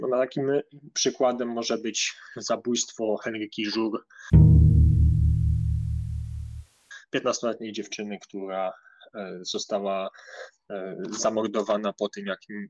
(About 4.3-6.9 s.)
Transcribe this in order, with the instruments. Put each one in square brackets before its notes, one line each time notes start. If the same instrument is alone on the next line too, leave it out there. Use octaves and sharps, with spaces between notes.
[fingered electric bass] D1 D#2 A2 D#3